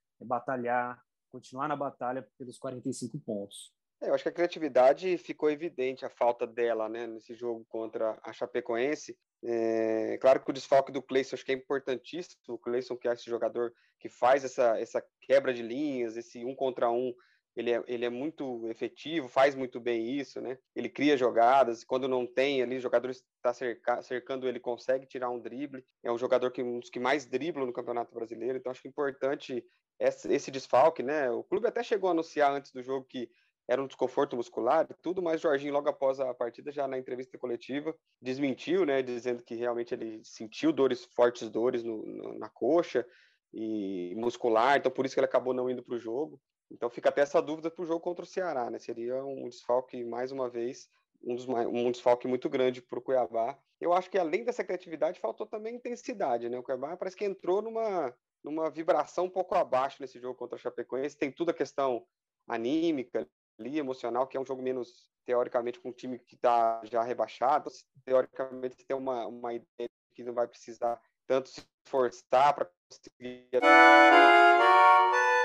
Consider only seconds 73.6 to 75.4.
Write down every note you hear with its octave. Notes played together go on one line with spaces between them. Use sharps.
D4 E4 B4 F#5
F4 G#4 F5
F#4 A#4 D5
B4 A5